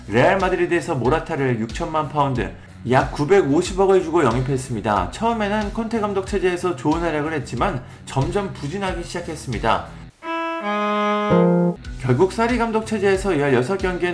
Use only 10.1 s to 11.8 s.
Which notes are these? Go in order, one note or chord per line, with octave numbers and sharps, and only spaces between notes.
E4
G#3
F3 A#4 C5